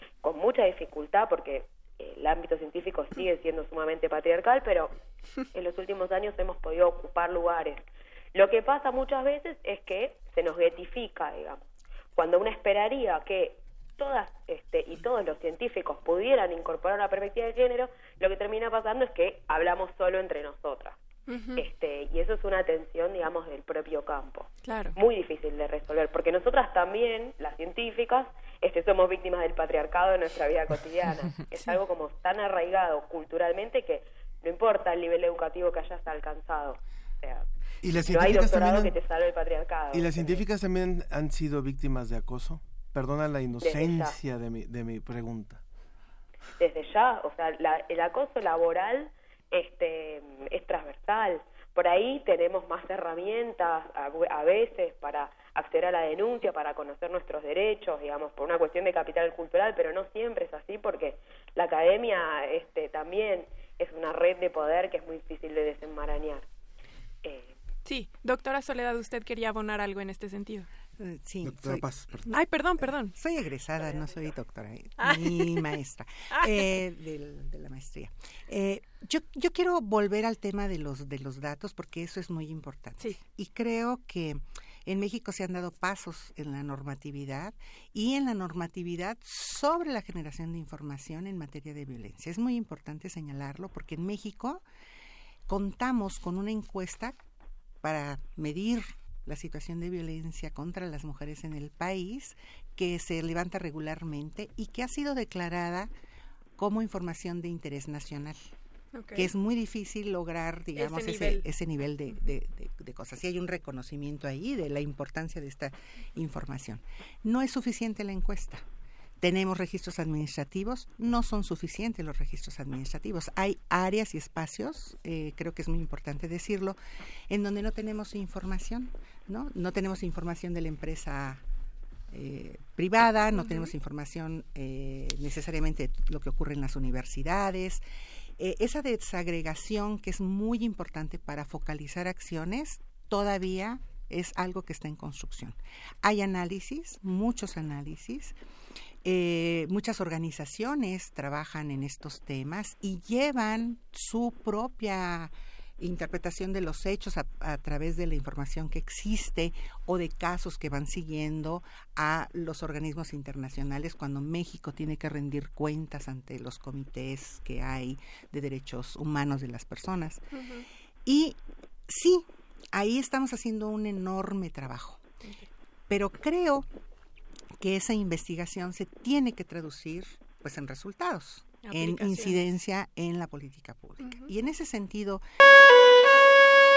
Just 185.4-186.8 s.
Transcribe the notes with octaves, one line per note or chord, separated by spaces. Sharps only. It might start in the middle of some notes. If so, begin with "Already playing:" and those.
Already playing: C#5
B4
C#5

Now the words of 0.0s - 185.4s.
con mucha dificultad porque eh, el ámbito científico sigue siendo sumamente patriarcal, pero en los últimos años hemos podido ocupar lugares. Lo que pasa muchas veces es que se nos getifica, digamos. Cuando uno esperaría que todas este, y todos los científicos pudieran incorporar una perspectiva de género, lo que termina pasando es que hablamos solo entre nosotras este, y eso es una tensión, digamos, del propio campo. Claro. Muy difícil de resolver, porque nosotras también, las científicas, este, somos víctimas del patriarcado en nuestra vida cotidiana. Es algo como tan arraigado culturalmente que no importa el nivel educativo que hayas alcanzado. O sea, ¿Y las no hay doctorado que te salve el patriarcado. ¿Y las científicas también han sido víctimas de acoso? Perdona la inocencia de mi, de mi pregunta. Desde ya, o sea, el acoso laboral este, es transversal. Por ahí tenemos más herramientas a, veces para acceder a la denuncia, para conocer nuestros derechos, digamos, por una cuestión de capital cultural, pero no siempre es así porque la academia este, también es una red de poder que es muy difícil de desenmarañar. Eh, sí, doctora Soledad, usted quería abonar algo en este sentido. Eh, sí. Ay, perdón, perdón. Soy egresada, no soy doctora, ah. ni maestra ah. eh, de, la maestría. Eh, yo, yo quiero volver al tema de los, de los datos porque eso es muy importante. Y creo que en México se han dado pasos en la normatividad y en la normatividad sobre la generación de información en materia de violencia. Es muy importante señalarlo porque en México contamos con una encuesta para medir la situación de violencia contra las mujeres en el país, que se levanta regularmente y que ha sido declarada como información de interés nacional. que es muy difícil lograr, digamos, ese nivel, de, de, cosas. Y hay un reconocimiento ahí de la importancia de esta información. No es suficiente la encuesta. Tenemos registros administrativos, no son suficientes los registros administrativos. Hay áreas y espacios, eh, creo que es muy importante decirlo, en donde no tenemos información, ¿no? No tenemos información de la empresa eh, privada, no tenemos información eh, necesariamente de lo que ocurre en las universidades. esa desagregación que es muy importante para focalizar acciones, todavía es algo que está en construcción. Hay análisis, muchos análisis. Eh, muchas organizaciones trabajan en estos temas y llevan su propia interpretación de los hechos a, través de la información que existe o de casos que van siguiendo a los organismos internacionales cuando México tiene que rendir cuentas ante los comités que hay de derechos humanos de las personas. Y sí, ahí estamos haciendo un enorme trabajo. Pero creo que esa investigación se tiene que traducir pues en resultados en incidencia en la política pública. Y en ese sentido,